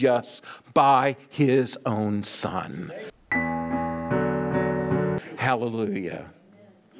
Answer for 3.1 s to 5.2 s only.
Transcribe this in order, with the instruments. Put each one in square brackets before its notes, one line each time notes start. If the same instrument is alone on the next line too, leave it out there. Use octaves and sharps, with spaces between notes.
[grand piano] E2 E3 B6
E2 E3
E2 D3 F#3
E2 D3 F#3
F#2 D3 F#3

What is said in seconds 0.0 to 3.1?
us by His own Son.